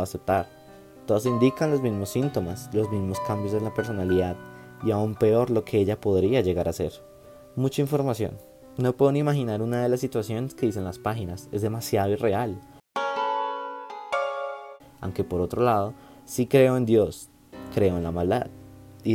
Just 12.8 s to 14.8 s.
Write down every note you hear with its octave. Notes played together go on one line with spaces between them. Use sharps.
C#4 A#4
A4 B4
G#4
C#5 D5 F5